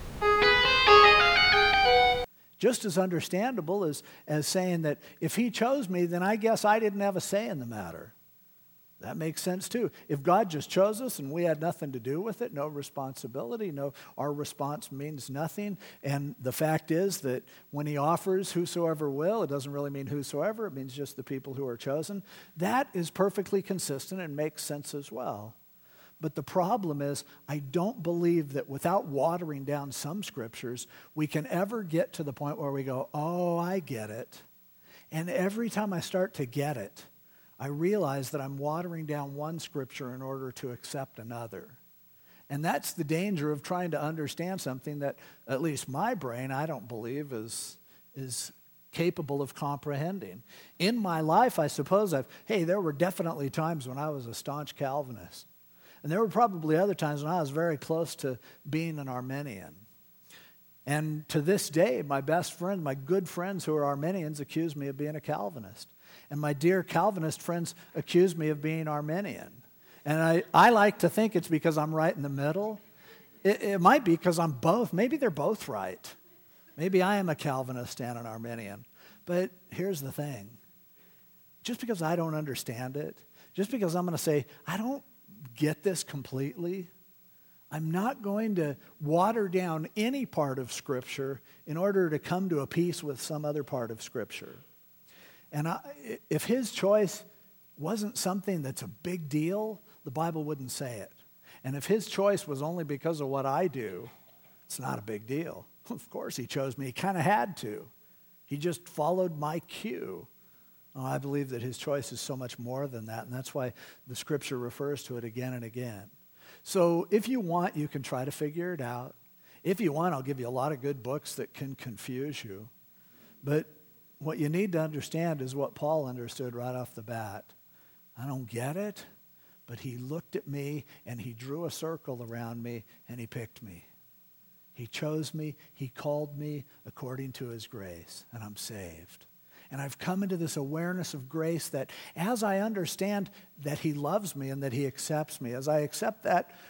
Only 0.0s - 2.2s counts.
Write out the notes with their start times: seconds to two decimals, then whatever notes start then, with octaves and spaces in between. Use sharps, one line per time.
0.22 G#4
0.43 B4
0.65 C5
0.87 G#4 C#5
1.04 D#5
1.20 F5
1.36 F#5
1.52 G#4 G5
1.74 G5
1.85 B4 F#5